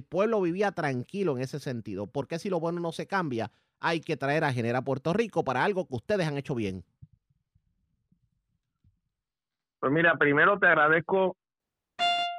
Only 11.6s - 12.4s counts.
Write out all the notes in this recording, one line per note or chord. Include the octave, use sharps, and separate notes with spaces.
F5